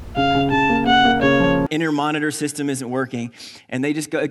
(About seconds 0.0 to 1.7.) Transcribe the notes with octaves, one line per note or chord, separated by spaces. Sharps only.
C#3 F5
C#3
C#3 A5
A#3
A#3 F#5
A#3
C#3 C#5
F3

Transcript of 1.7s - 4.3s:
inner monitor system isn't working, and they just go, it